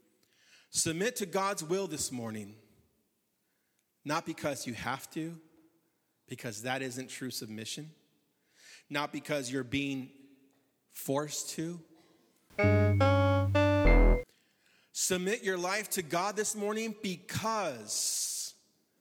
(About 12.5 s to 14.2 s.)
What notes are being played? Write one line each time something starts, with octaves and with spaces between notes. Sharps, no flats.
G2 G#3 C#7
C#4
D4
E1 B4 C7